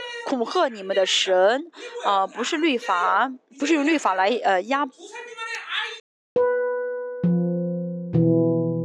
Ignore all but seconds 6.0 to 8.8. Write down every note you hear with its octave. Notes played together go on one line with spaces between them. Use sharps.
B4
F3
B2 E3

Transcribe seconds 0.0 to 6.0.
恐吓你们的神啊，不是律法，不是用律法来呃压